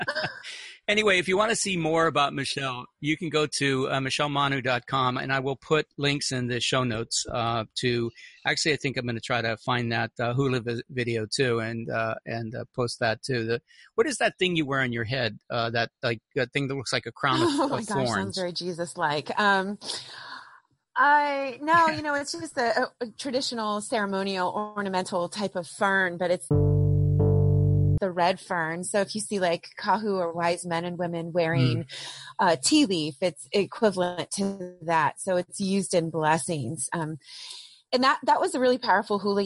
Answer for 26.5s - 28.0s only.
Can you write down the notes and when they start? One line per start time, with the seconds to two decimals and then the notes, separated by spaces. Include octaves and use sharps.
26.51 G1 G2 D3
27.19 G1 G2 D3